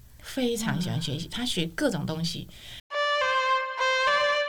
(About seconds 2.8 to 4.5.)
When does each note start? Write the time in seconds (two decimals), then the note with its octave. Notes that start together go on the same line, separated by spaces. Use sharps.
2.92 D5
3.21 C5
3.79 C5
4.07 D5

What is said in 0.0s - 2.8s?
非常喜欢学习。他学各种东西。